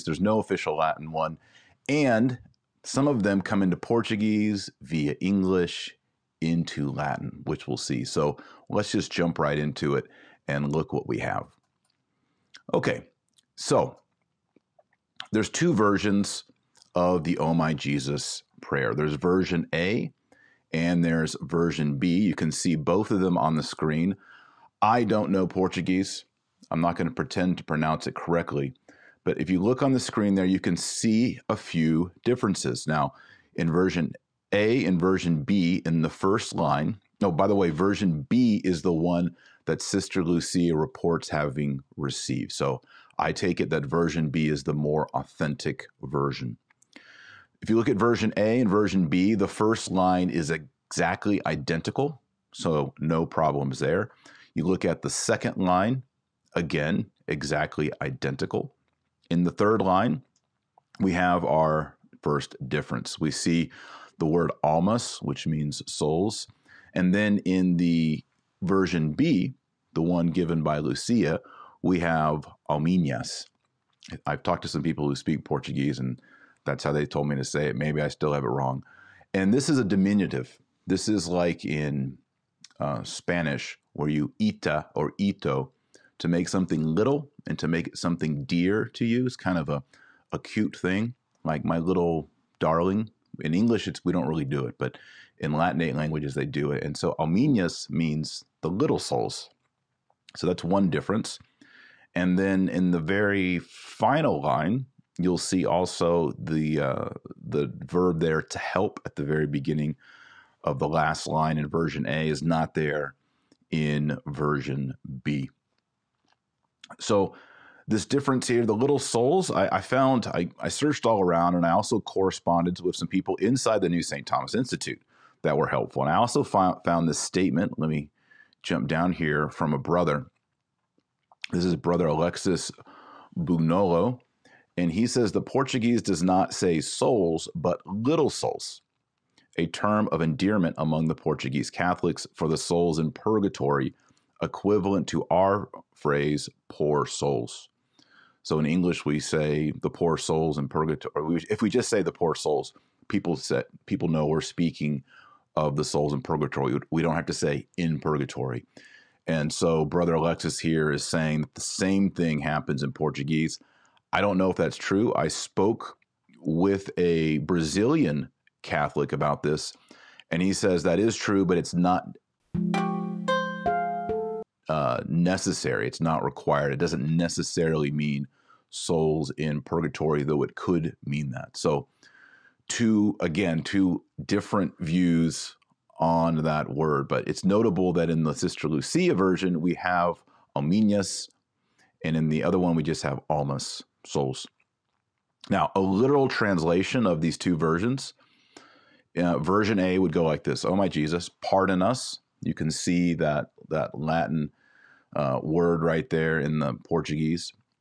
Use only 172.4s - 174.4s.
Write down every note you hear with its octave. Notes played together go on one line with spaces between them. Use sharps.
F3 G#3
F#4 G4
C5
G#4 F5
A4